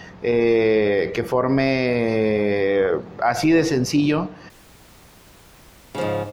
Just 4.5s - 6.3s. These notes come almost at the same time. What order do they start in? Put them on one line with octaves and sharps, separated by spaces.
C#3 F3 G#2